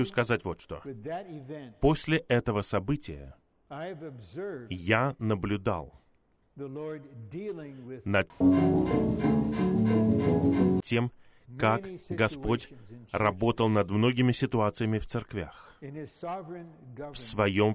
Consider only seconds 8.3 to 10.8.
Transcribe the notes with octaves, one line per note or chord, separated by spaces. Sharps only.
F#2
E3 D4 F#4
B1
B2 A3 D4
E1
D2 D3
D2
D3 F#3
A2
A3 E4
F#1
E2 E3 B3
F#2
F#3 B3